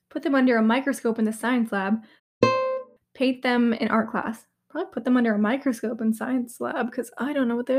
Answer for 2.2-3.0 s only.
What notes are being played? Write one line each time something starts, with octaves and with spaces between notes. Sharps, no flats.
C5